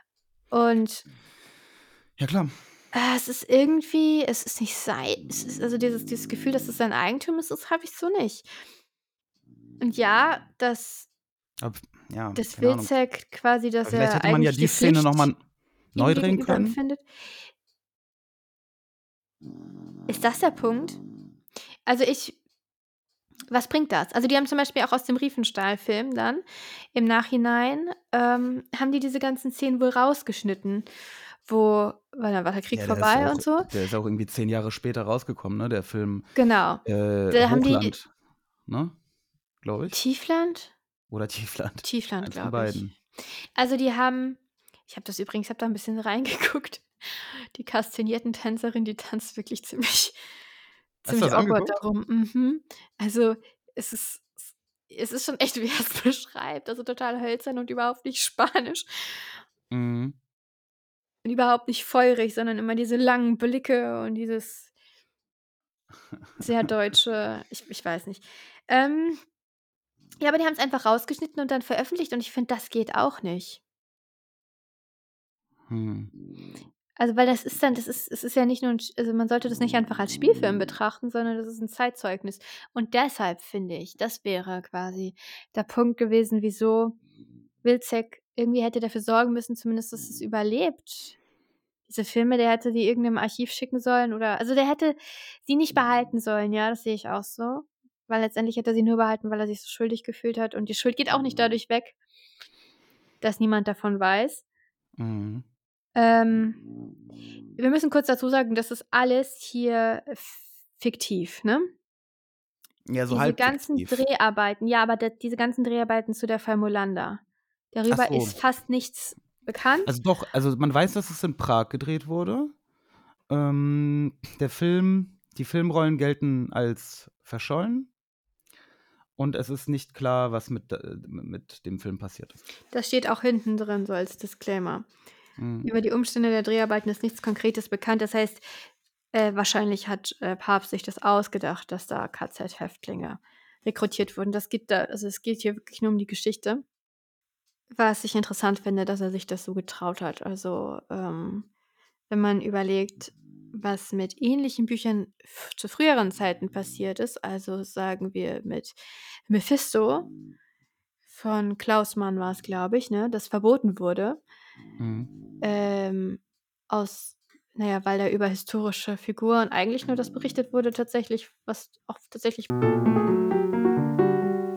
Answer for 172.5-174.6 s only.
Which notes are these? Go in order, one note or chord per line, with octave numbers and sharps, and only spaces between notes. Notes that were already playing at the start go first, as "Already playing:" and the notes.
Already playing: B2
A#2 A4
A3
G#4
F#3
F#3 G4
A#3
F#4
D3
G3 F#4
G3